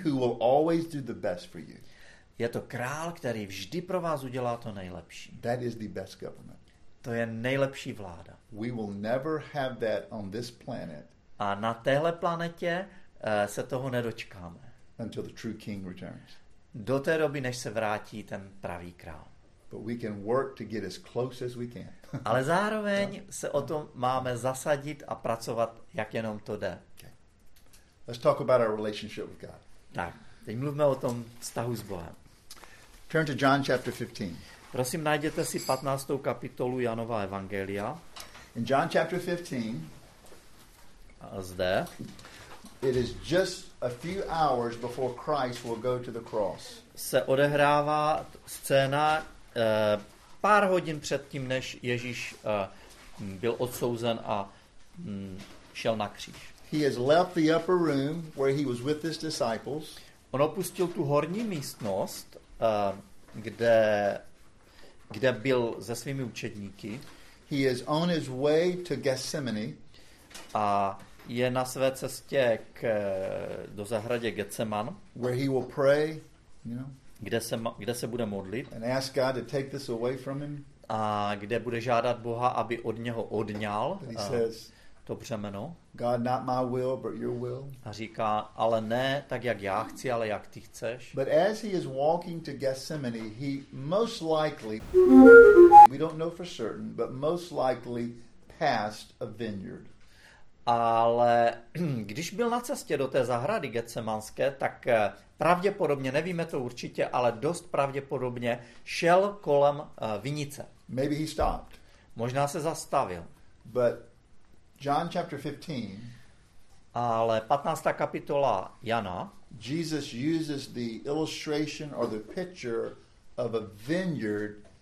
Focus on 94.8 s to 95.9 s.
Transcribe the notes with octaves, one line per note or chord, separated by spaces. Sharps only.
F#4
C4
A#4
G#4
F4
G#5